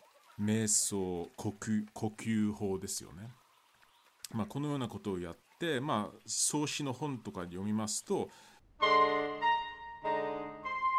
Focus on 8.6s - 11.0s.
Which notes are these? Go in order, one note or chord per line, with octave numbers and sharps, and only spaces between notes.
D3 G#3 D4 C6
A#5
D3 G#3 D#4 A#5
C6